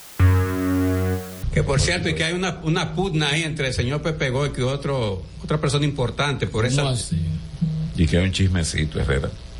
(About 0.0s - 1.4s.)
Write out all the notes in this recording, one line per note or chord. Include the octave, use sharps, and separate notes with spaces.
F#2